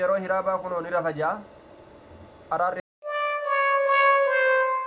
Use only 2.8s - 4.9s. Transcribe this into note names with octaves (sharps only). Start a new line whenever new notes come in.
D5
C#5
C#5
C5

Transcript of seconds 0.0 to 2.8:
يرو هرابا كنو نرفا جاء أرار